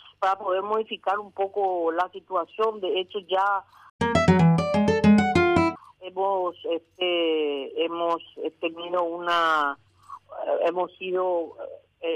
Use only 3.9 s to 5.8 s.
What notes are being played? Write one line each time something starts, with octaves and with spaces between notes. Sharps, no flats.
A#3
E5
F#3
E3
D5
G#3
A4
G#3
F#5
F4
E4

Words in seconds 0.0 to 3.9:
para poder modificar un poco la situación. De hecho, ya